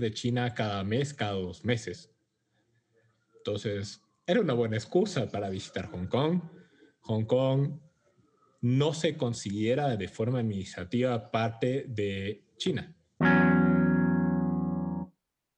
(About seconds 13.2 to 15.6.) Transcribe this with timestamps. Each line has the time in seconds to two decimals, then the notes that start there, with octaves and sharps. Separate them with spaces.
13.21 E2 F#3 C#4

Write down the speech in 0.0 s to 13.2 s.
de China cada mes, cada dos meses. Entonces, era una buena excusa para visitar Hong Kong. Hong Kong no se considera de forma administrativa parte de China,